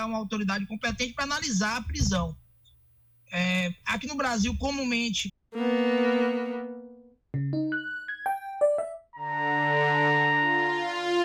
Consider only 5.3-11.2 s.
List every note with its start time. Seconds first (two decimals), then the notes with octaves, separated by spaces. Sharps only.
5.54 A#3 B3
7.34 C#3
7.53 D#4
7.72 F#6
8.08 G#6
8.26 G5
8.61 D5
8.78 E5
9.16 D3 A#5
10.40 F4